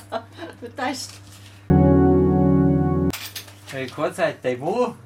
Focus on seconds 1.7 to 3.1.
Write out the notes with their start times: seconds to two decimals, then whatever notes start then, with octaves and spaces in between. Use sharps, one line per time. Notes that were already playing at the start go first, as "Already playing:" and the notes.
Already playing: E2 D3 F#3 C#4 F#4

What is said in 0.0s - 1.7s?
Vertäuscht.